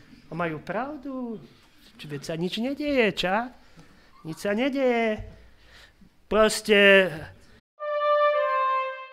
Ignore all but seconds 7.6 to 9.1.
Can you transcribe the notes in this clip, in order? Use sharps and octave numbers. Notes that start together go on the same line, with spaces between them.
D5
C5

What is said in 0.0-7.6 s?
A majú pravdu. Veď sa nič nedieje, ča? Nič sa nedieje. Proste